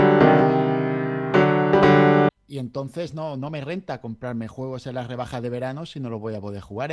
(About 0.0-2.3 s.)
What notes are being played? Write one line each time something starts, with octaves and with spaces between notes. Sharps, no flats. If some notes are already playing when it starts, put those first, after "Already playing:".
Already playing: D3 F#3 G3
C3 D#3
D3 F#3
G3
D3 F#3